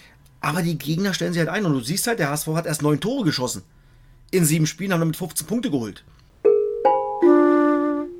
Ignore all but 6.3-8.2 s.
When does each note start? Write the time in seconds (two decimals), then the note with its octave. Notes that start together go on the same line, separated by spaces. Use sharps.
6.45 G#4 A#4
6.85 C5 G#5 B5
7.22 D4 F4